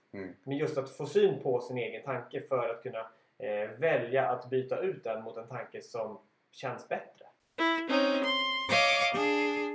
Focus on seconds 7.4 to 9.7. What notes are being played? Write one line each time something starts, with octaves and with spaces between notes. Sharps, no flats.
E4
C4 C#4 D#4
C6
C#5 D#5 F5 D6
D4 G#4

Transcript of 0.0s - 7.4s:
mm, Men just att få syn på sin egen tanke för att kunna eh, välja att byta ut den mot en tanke som känns bättre.